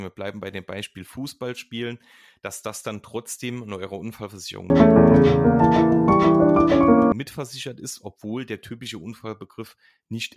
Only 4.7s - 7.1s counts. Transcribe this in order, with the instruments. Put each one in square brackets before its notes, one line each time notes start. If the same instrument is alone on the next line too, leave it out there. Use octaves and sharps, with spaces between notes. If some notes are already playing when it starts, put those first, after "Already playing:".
Already playing: [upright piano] E2 C#4
A3
E2
C#3
C#3
A#3
E3 A5
E3
E3
G3 C#6
E3
D4
E3 D6
C#4
C#6
A#3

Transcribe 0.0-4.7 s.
wir bleiben bei dem Beispiel Fußballspielen, dass das dann trotzdem in eurer Unfallversicherung